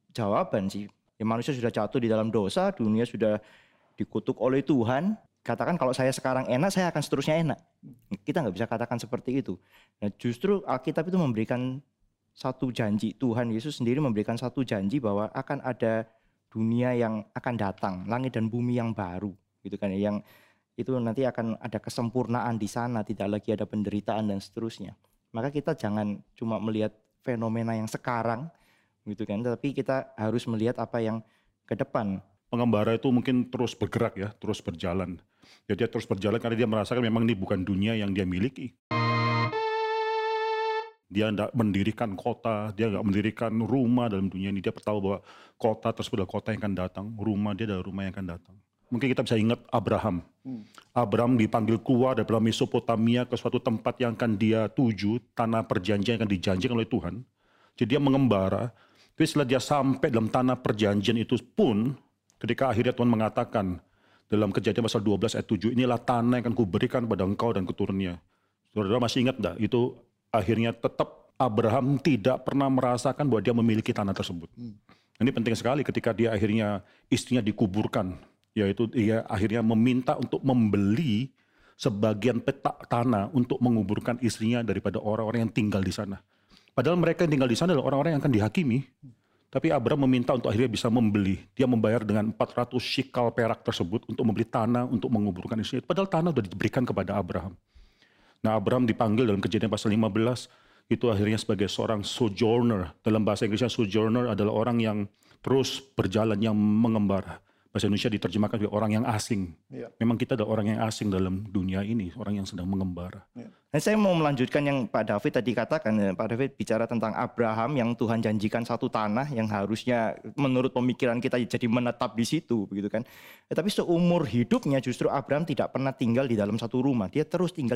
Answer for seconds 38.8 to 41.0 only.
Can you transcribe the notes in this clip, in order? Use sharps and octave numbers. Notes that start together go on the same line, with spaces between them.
A#2 D#4 C6
A4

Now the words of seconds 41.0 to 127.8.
Dia tidak mendirikan kota, dia nggak mendirikan rumah dalam dunia ini. Dia tahu bahwa kota tersebut adalah kota yang akan datang, rumah dia adalah rumah yang akan datang. Mungkin kita bisa ingat Abraham. Hmm. Abraham dipanggil keluar dari Mesopotamia ke suatu tempat yang akan dia tuju, tanah perjanjian yang akan dijanjikan oleh Tuhan. Jadi dia mengembara. Tapi setelah dia sampai dalam tanah perjanjian itu pun, ketika akhirnya Tuhan mengatakan dalam kejadian pasal 12 ayat 7, inilah tanah yang akan kuberikan pada engkau dan keturunnya. Saudara masih ingat enggak? Itu akhirnya tetap Abraham tidak pernah merasakan bahwa dia memiliki tanah tersebut. Hmm. Ini penting sekali ketika dia akhirnya istrinya dikuburkan yaitu ia akhirnya meminta untuk membeli sebagian petak tanah untuk menguburkan istrinya daripada orang-orang yang tinggal di sana. Padahal mereka yang tinggal di sana adalah orang-orang yang akan dihakimi. Tapi Abraham meminta untuk akhirnya bisa membeli. Dia membayar dengan 400 shikal perak tersebut untuk membeli tanah untuk menguburkan istrinya. Padahal tanah sudah diberikan kepada Abraham. Nah Abraham dipanggil dalam kejadian pasal 15 itu akhirnya sebagai seorang sojourner. Dalam bahasa Inggrisnya sojourner adalah orang yang terus berjalan, yang mengembara. Bahasa Indonesia diterjemahkan sebagai orang yang asing. Iya. Memang kita adalah orang yang asing dalam dunia ini, orang yang sedang mengembara. Dan saya mau melanjutkan yang Pak David tadi katakan, ya. Pak David bicara tentang Abraham yang Tuhan janjikan satu tanah yang harusnya menurut pemikiran kita jadi menetap di situ, begitu kan? Ya, tapi seumur hidupnya justru Abraham tidak pernah tinggal di dalam satu rumah, dia terus tinggal